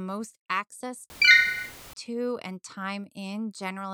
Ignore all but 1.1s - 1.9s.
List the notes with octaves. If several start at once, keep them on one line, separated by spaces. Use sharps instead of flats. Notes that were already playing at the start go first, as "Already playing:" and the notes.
F#6 A#6 C7 D7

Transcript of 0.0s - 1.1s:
most access